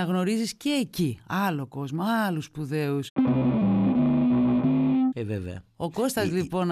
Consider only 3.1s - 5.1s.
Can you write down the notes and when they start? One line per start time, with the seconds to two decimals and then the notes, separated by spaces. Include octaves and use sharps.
3.18 C4
3.27 C3 B3
3.31 C2 C4
3.44 B3
3.53 A3
3.61 A1 A2 G3
3.86 C4
3.95 D2 D3 B3
4.30 C2 B2
4.63 D2 D3 C4